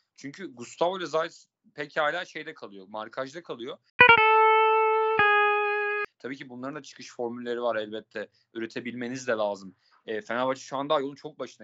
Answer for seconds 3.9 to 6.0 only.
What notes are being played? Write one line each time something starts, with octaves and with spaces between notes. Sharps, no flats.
B4
A#4
A4
G#4